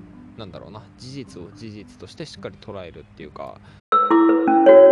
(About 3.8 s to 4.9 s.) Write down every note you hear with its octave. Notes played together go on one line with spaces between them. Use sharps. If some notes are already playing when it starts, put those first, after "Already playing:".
B4 E6
E4 D6
B4
C#4
F#4 C#5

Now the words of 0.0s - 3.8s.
なんだろうな。事実を事実としてしっかり捉えるっていうか、